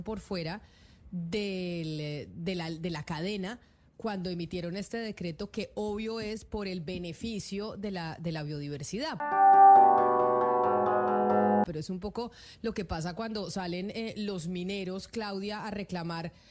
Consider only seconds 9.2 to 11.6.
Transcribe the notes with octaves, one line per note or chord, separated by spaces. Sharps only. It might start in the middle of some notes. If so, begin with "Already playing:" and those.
Already playing: D4
G4
G4
B2
B2
B2
B2
G#2
G#3
G#2
G#2